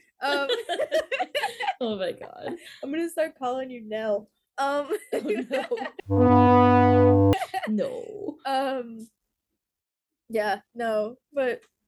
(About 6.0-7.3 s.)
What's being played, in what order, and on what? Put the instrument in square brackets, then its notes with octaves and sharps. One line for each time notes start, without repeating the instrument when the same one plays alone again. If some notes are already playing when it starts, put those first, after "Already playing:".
[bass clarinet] G2
[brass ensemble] B3
[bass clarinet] G2
G2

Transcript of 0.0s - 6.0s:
um oh my god. i'm gonna start calling you nell um Oh no.